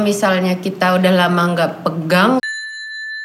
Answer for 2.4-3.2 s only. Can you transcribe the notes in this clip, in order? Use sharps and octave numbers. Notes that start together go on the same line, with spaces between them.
A6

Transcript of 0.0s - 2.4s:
misalnya kita udah lama nggak pegang